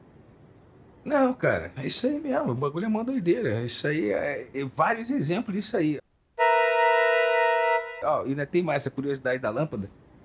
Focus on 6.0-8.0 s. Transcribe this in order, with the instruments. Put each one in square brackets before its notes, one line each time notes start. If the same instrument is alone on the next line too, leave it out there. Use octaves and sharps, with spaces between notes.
[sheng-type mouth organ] A#4 B4 E5 A#5